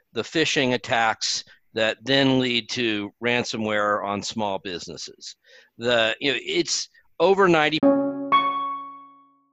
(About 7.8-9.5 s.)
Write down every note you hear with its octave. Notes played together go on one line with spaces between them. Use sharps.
C#4
C#6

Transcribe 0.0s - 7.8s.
the phishing attacks that then lead to ransomware on small businesses. The you know, it's over ninety